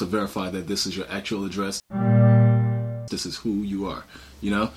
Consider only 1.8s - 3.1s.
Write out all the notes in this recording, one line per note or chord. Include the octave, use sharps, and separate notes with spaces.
A#2 G3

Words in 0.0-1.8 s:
verify that this is your actual address.